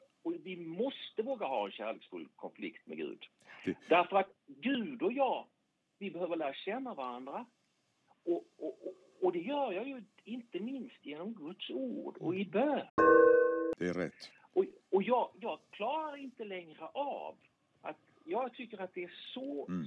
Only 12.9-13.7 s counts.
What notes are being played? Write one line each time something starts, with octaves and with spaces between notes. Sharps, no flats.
E4 A#4 B4